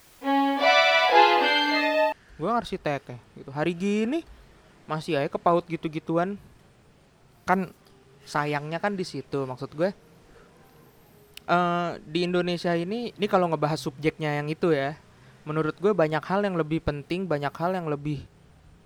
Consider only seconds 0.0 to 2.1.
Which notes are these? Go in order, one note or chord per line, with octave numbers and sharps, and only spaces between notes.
C#4
D5 E5 F#5 B5 D6
F4 G#4 B4 G#5 A5
D4 G6 C7
D#5 A5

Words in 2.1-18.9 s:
gue arsitek ya gitu. Hari gini masih aja kepaut gitu gituan kan sayangnya kan di situ maksud gue eh di Indonesia ini ini kalau ngebahas subjeknya yang itu ya menurut gue banyak hal yang lebih penting banyak hal yang lebih